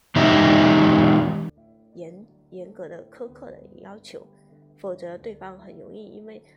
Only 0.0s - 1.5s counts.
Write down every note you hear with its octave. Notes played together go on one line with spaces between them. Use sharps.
E3 G#3 D#4 G4 D#5 E5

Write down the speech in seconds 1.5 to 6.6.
严严格的苛刻的要求。否则，对方很容易因为